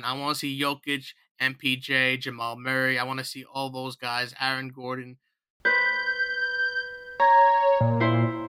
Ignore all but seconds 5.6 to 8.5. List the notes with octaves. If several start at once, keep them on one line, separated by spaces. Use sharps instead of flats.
B4 C5 G6
C#5 A#5
A#2
E4 C5 C6